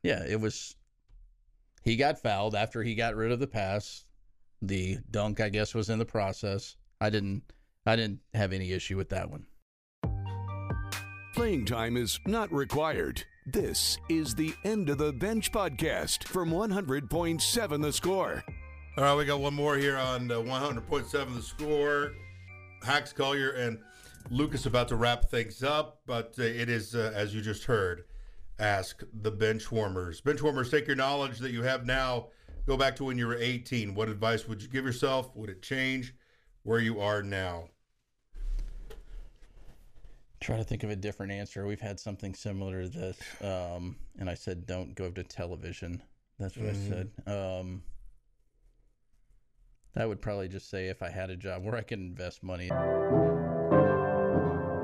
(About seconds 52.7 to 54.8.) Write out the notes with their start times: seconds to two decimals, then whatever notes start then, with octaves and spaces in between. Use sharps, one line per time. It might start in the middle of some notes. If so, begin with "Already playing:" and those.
Already playing: F2 C3 E3 D5 E5
53.10 E2 C#3 E3
53.71 G2 D3 C5 D5
54.32 F2 C#3 E3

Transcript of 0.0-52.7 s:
yeah, it was. He got fouled after he got rid of the pass. The dunk, I guess, was in the process. I didn't. I didn't have any issue with that one. Playing time is not required. This is the End of the Bench podcast from 100.7 The Score. All right, we got one more here on uh, 100.7 the score. Hax Collier and Lucas about to wrap things up, but uh, it is, uh, as you just heard, ask the bench warmers. Bench warmers, take your knowledge that you have now, go back to when you were 18. What advice would you give yourself? Would it change where you are now? Try to think of a different answer. We've had something similar to this, um, and I said, "Don't go to television." That's what mm-hmm. I said. Um, I would probably just say if I had a job where I can invest money,